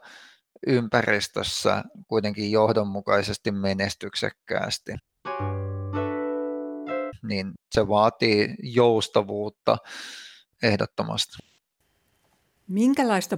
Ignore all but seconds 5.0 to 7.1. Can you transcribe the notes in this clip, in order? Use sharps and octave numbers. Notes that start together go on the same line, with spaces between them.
F#4 G4 C#5 G#5 C6
G2
D4 F#4 A4 B4 E5
C5 E5 F5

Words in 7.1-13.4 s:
niin se vaatii joustavuutta ehdottomasti. Minkälaista